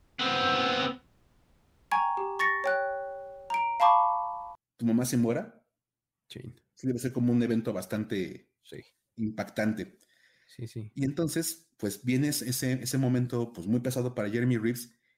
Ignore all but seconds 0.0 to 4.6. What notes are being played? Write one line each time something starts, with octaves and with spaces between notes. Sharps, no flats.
B3 C4
G5 G#5 A#5 C#6 G#6
G4
C#6 A6 A#6 C#7
C#5 G5 F#6
A#5 D7
F5 A5 B5 C#6 D6